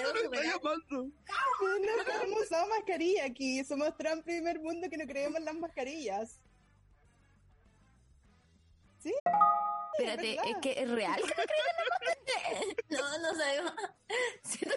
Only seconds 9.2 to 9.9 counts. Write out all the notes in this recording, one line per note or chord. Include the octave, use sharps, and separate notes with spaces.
F5
G#5
D#6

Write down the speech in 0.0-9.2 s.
podemos me está superar. llamando? No hemos usado mascarilla aquí. Somos Trump primer mundo que no creemos en las mascarillas. Sí,